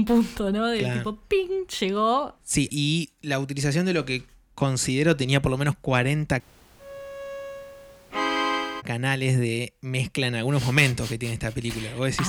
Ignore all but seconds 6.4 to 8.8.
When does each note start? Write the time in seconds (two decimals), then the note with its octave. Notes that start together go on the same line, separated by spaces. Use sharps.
6.82 C#5
8.13 C#4 E4 G#4 C5 C6 G6